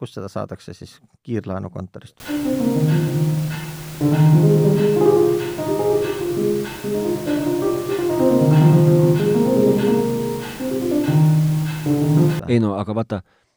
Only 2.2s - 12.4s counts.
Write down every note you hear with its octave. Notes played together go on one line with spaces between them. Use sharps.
D4
C4
A#3
D#3
F3
D#3
D3
D#3
F3
G#3
G#3
G3
G#3
F4
G#4
G4
F4
D#4
G4
G#4
G4
G4
F4
G#3
G#3
D#4
F4
F4
D4
D#4
F4
G4
G4
F4
D#4
C4
A#3
D#3
D#3
F3
F3
F3
F3
G#3
A#3
C4
G#3
G3
G#3
A#3
C4
G4
F4
D4
D#3
D3
D#3
F3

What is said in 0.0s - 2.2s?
kust seda saadakse siis, kiirlaenukontorist